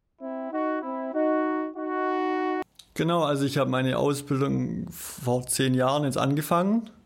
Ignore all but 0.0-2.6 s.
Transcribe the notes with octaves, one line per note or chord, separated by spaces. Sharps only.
C4 E4
D#4 F#4
C4 E4
D#4 F#4
D#4 F#4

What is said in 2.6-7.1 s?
Genau, also ich habe meine Ausbildung vor zehn Jahren jetzt angefangen.